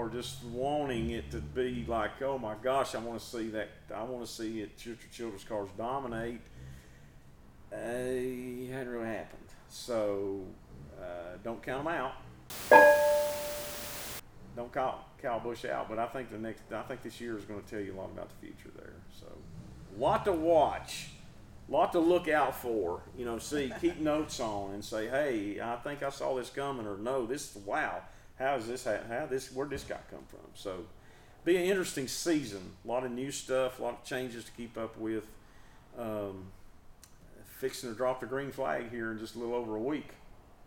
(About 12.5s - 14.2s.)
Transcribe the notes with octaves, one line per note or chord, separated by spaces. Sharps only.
D5 A5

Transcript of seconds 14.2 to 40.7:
Don't count Kyle Busch out, but I think the next I think this year is going to tell you a lot about the future there. So, a lot to watch lot to look out for. You know, see, keep notes on and say, hey, I think I saw this coming, or no, this wow, how is this? How this? Where'd this guy come from? So, be an interesting season. A lot of new stuff, a lot of changes to keep up with. Um, fixing to drop the green flag here in just a little over a week.